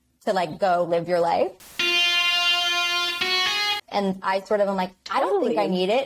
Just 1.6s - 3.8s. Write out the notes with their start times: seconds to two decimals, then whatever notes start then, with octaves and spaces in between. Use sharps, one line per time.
1.80 F4
3.22 F#4
3.46 G#4